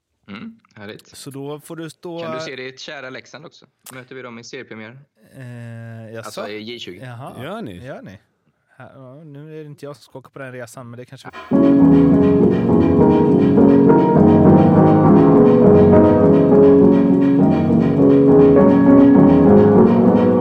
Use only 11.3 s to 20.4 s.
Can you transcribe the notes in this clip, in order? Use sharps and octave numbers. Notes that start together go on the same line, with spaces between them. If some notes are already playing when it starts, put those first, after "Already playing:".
D#2 C#3 F#3 C#4 E4
E2 C#3 E3 G#3
F#2 C#3 G#3
A#1 A#2 F#3 A#3
F#1 E2 C#3 E3
D#3 G#3 B3 D#4 A#4
G#1 F#2 C#3
C#3 F#3 A#3 C#4
D#3 F#3 A#3 E4 A#4
F#1 F#2 D#3 G#3 D#4
G#2 D#3 F#3 B3 E4
G#2 D#3 F#3
C#2 C#3 E3
A#2 G#3 B3
F#1 F#2 D#3 G#3 D#4
G#2 F#3 B3 D#4
C#3 E3 G#3 C#4 G#4
F#2 E3 G#3 C#4 G#4
A#1 A#2 F#3 C#4
C#3 F#3 C#4
F#1 F#2 D#3
C#3 E3 A#3 E4
C#3 G#3 C#4 F#4 B4
E2 D#3 G#3 C#4
A#2 F#3 C#4 F#4 C#5
B2 G#3 C#4
E2 D#3 F#3 C#4 G#4
G#1 G#2 F#3 C#4 G#4
B1 A#2 F#3 A#3
G#2 F#3 B3 F#4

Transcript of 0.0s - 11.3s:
Mm, härligt. Så då får du stå... Kan du se ditt kära Leksand också? Möter vi dem i seriepremiär? Eh? Alltså i J20. Jaha. Gör ni? Gör ni? Nu är det inte jag som ska åka på den resan, men det kanske vi